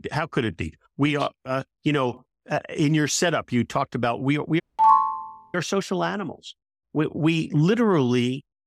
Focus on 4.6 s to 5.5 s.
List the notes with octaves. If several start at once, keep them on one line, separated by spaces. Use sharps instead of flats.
A5
C#6
C6